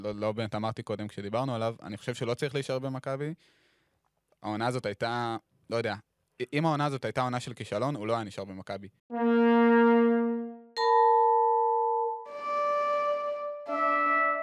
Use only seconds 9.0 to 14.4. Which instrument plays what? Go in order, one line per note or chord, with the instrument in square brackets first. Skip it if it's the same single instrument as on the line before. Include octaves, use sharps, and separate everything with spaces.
[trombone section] A#3
[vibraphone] A#4 A5 B5
[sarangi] D5
[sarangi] D4 [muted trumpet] E5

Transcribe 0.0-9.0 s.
לא, לא באמת אמרתי קודם כשדיברנו עליו, אני חושב שלא צריך להישאר במכבי. העונה הזאת הייתה, לא יודע, אם העונה הזאת הייתה עונה של כישלון, הוא לא היה נשאר במכבי.